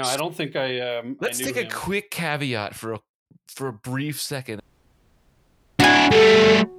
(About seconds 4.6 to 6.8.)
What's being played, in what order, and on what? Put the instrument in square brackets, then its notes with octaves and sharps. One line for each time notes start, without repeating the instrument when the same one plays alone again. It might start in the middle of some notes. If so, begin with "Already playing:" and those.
[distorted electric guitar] D4 E4 [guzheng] F#4 G#5
[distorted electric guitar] G3 A3 [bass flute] A4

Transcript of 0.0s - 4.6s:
I don't think I. Um, Let's knew take a quick caveat for a for a brief second.